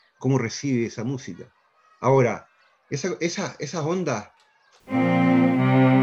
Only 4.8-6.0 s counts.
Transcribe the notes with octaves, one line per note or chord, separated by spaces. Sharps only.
A#2 F3 C4
C3 G3